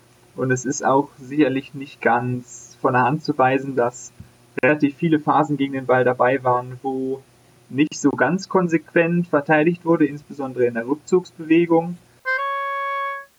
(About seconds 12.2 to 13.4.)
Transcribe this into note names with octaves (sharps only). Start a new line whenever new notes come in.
C5
C#5